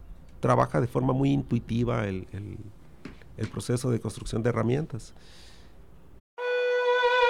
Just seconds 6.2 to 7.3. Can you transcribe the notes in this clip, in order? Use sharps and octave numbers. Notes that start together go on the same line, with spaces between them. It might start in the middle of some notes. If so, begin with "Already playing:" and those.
B4